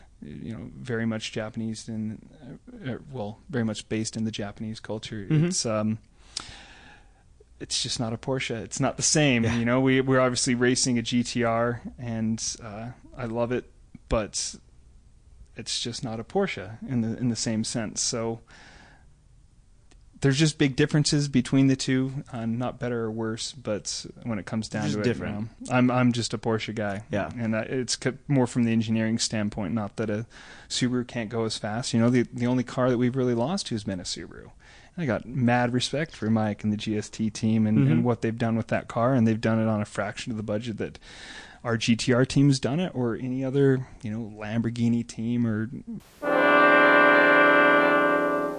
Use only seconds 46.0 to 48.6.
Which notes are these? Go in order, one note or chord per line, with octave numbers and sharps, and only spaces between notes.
B1 E2 C4 D4